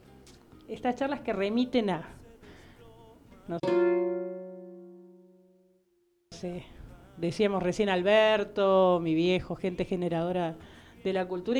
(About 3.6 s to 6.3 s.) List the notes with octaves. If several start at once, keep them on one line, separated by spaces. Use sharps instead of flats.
F#3 F4